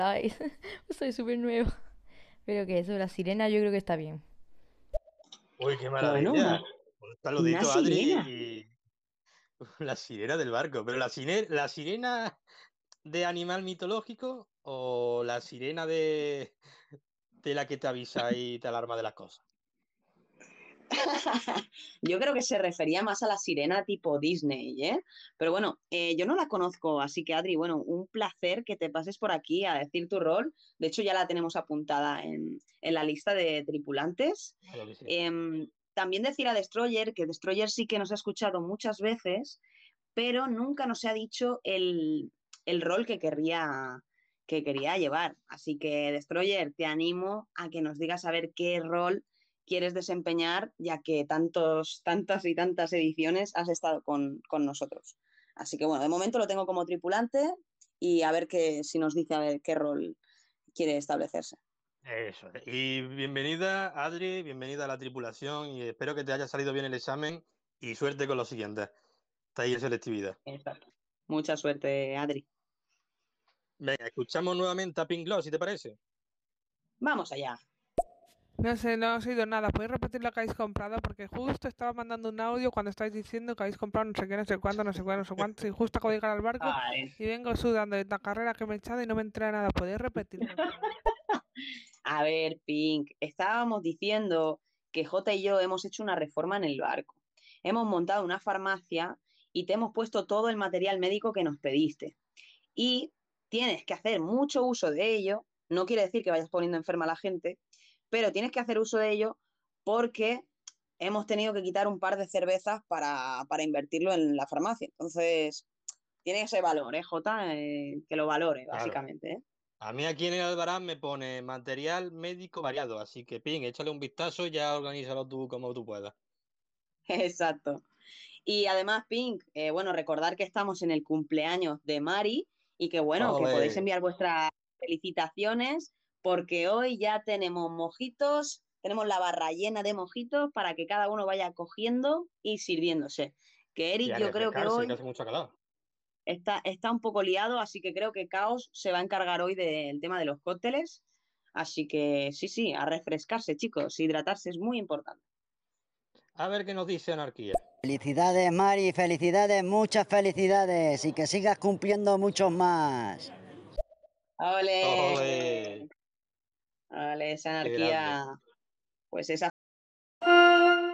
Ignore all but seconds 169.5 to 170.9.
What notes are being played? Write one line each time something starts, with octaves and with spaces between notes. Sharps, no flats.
F4 F6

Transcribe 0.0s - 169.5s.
hay, soy súper nueva. Pero que eso, la sirena yo creo que está bien. Uy, qué Bueno, maravilla. una- Un saludito Adri sirena. y la sirena del barco. Pero la sirena, la sirena de animal mitológico o la sirena de, de la que te avisa y te alarma de las cosas. yo creo que se refería más a la sirena tipo Disney, ¿eh? Pero bueno, eh, yo no la conozco, así que Adri, bueno, un placer que te pases por aquí a decir tu rol. De hecho, ya la tenemos apuntada en, en la lista de tripulantes. Claro que sí. Em, también decir a Destroyer que Destroyer sí que nos ha escuchado muchas veces, pero nunca nos ha dicho el, el rol que querría, que quería llevar. Así que, Destroyer, te animo a que nos digas a ver qué rol quieres desempeñar, ya que tantos, tantas y tantas ediciones has estado con, con nosotros. Así que bueno, de momento lo tengo como tripulante y a ver qué, si nos dice a ver qué rol quiere establecerse. Eso. es. Y bienvenida, Adri, bienvenida a la tripulación y espero que te haya salido bien el examen y suerte con los siguientes. Taller selectividad. Exacto. Mucha suerte, Adri. Venga, escuchamos nuevamente a Pink Gloss, si te parece. Vamos allá. No sé, no os he oído nada. ¿Podéis repetir lo que habéis comprado? Porque justo estaba mandando un audio cuando estáis diciendo que habéis comprado no sé qué, no sé cuánto, no sé cuánto, no sé cuánto. Y justo acabo de llegar al barco Ay. y vengo sudando de la carrera que me he echado y no me entra nada. ¿Podéis repetirlo? A ver, Pink, estábamos diciendo que J y yo hemos hecho una reforma en el barco. Hemos montado una farmacia y te hemos puesto todo el material médico que nos pediste. Y tienes que hacer mucho uso de ello. No quiere decir que vayas poniendo enferma a la gente, pero tienes que hacer uso de ello porque hemos tenido que quitar un par de cervezas para, para invertirlo en la farmacia. Entonces, tiene ese valor, ¿eh, Jota? Eh, que lo valore, Claro. básicamente, ¿eh? A mí aquí en el Albarán me pone material médico variado, así que Pink, échale un vistazo y ya organízalo tú como tú puedas. Exacto. Y además, Pink, eh, bueno, recordar que estamos en el cumpleaños de Mari y que bueno, que podéis enviar vuestras felicitaciones porque hoy ya tenemos mojitos, tenemos la barra llena de mojitos para que cada uno vaya cogiendo y sirviéndose. Que Eric, yo creo que hoy está, está un poco liado, así que creo que Caos se va a encargar hoy del tema de los cócteles. Así que sí, sí, a refrescarse, chicos, hidratarse es muy importante. A ver qué nos dice Anarquía. Felicidades, Mari, felicidades, muchas felicidades y que sigas cumpliendo muchos más. ¡Ole! Ole. Ole, esa anarquía. Pues esa